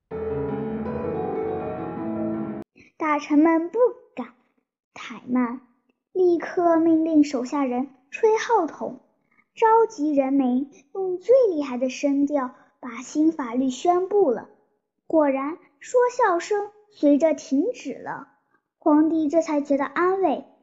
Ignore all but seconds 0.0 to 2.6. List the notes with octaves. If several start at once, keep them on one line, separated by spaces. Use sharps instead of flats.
E1 A4
C#3
D2
E1
F#1 B4
E3 A4
F#4
F#2 G4
A4
F#1
F#4
B1
E3
A2 E4
B1
C#2